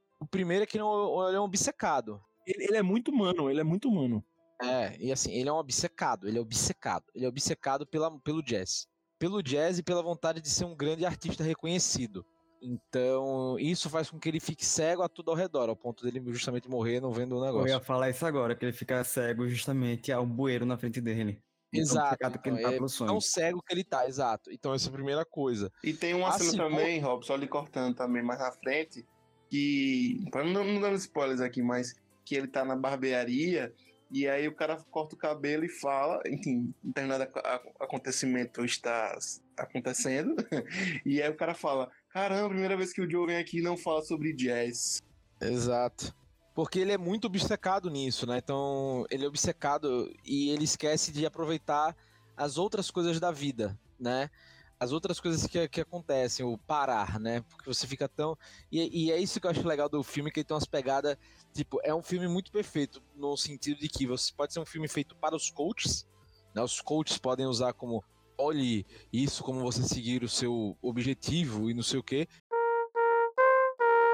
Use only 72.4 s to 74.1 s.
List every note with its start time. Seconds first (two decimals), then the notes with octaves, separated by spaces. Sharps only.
72.52 A#4
72.96 A#4
73.38 C5
73.80 A#4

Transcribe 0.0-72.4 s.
O primeiro é que não, ele é um obcecado. Ele, ele é muito humano, ele é muito humano. É, e assim, ele é um obcecado, ele é obcecado. Ele é obcecado pela, pelo jazz. Pelo jazz e pela vontade de ser um grande artista reconhecido. Então, isso faz com que ele fique cego a tudo ao redor, ao ponto dele justamente morrer não vendo o negócio. Eu ia falar isso agora, que ele fica cego justamente ao bueiro na frente dele. Exato. Então, que ele tá é tão cego que ele tá, exato. Então, essa é a primeira coisa. E tem uma assim, cena também, Rob, só lhe cortando também mais na frente, que. Para não, não dando spoilers aqui, mas que ele tá na barbearia e aí o cara corta o cabelo e fala, enfim, determinado acontecimento está acontecendo. e aí o cara fala: Caramba, primeira vez que o Joe vem aqui e não fala sobre jazz. Exato. Porque ele é muito obcecado nisso, né? Então, ele é obcecado e ele esquece de aproveitar as outras coisas da vida, né? as outras coisas que, que acontecem, o parar, né? Porque você fica tão. E, e, é isso que eu acho legal do filme, que ele tem umas pegadas. Tipo, é um filme muito perfeito, no sentido de que você pode ser um filme feito para os coaches, né? Os coaches podem usar como olhe isso como você seguir o seu objetivo e não sei o quê.